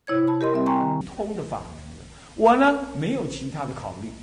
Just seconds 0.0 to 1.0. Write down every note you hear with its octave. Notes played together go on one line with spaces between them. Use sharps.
C3 E4 C#5 G#6
A5 B5
G4 A#4 D#5 C6
G3 C4 E5
G5 G#5 A#5 C6 C#6
D#3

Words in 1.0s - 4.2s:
通的法门的？我呢，没有其他的考虑。